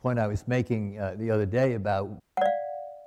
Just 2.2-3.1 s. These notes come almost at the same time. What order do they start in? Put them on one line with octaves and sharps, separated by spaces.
F#5 D5 F5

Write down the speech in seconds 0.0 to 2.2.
point I was making uh, the other day about